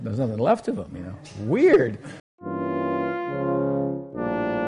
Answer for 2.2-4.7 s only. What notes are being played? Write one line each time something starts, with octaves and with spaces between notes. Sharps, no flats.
G2 E3 A#3 C#4 F4
C#2 C#3 F3 C#4
A#1 A2 G3 A#3 D4